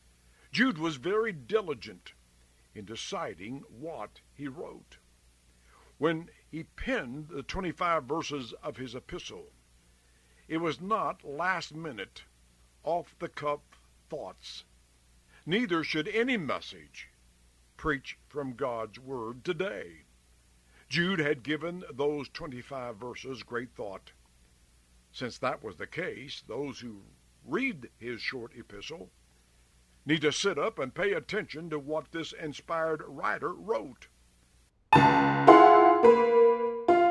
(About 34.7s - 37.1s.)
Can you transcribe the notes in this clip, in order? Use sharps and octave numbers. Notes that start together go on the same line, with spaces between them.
C#2 A5
E4 F4 G#4 F#5 C6
A#3 B4
F4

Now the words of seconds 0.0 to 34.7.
Jude was very diligent in deciding what he wrote. When he penned the 25 verses of his epistle. It was not last minute, off the cuff thoughts. Neither should any message preach from God's Word today. Jude had given those 25 verses great thought. Since that was the case, those who read his short epistle need to sit up and pay attention to what this inspired writer wrote.